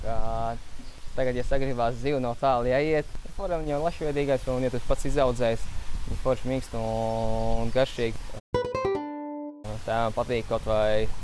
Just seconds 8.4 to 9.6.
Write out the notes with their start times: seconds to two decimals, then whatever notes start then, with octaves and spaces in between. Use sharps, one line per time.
8.54 B4
8.65 B4
8.75 C5
8.85 G4
8.95 D4